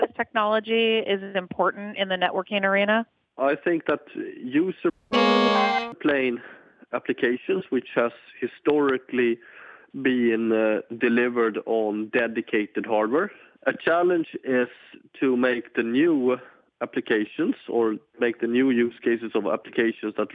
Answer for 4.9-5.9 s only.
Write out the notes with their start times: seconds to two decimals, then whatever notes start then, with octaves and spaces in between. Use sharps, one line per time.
5.13 G#3 A#3 B3 C#5
5.55 G5 C6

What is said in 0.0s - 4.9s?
this technology is important in the networking arena? I think that user